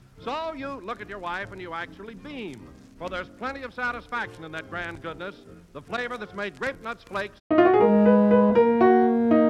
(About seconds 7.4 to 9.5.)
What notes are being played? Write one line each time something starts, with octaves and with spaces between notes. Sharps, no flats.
D#4
F4
F#4
G#4
G#3 A#4
B4
B4
A#3 A#4
F#4
D#4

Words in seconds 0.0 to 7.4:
So you look at your wife and you actually beam, for there's plenty of satisfaction in that grand goodness, the flavor that's made Grape Nuts Flakes